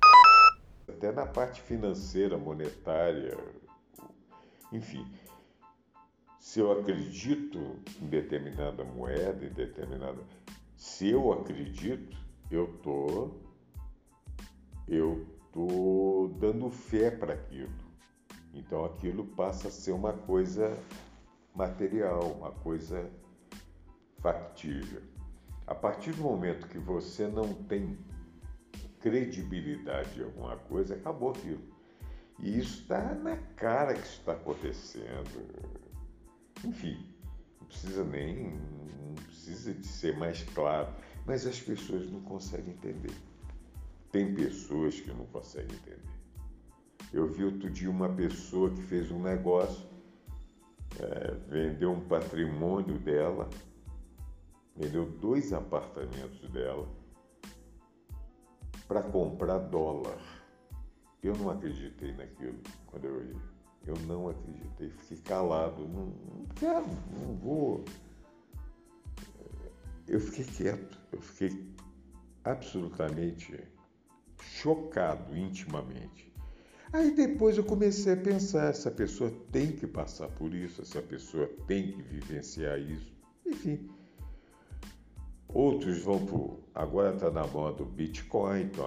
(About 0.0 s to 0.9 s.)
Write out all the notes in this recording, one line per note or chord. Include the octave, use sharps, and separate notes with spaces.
D#6
B5
E6